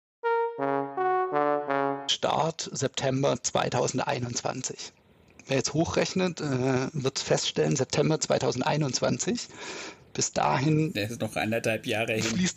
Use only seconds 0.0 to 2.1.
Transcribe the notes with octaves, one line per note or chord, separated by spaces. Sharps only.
A#4
C#3
F#4
D3
C#3